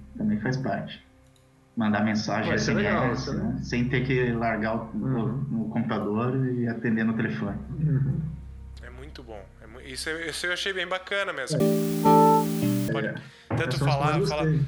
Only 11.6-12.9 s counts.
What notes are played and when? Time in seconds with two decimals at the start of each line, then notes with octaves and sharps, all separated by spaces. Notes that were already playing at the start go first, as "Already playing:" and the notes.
Already playing: E3 A3 D4 G4 D5
12.05 E3 A3 D4 G4 A4 D5
12.62 B2 G3 D4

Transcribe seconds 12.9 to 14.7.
É, pode é. tanto falar, falar,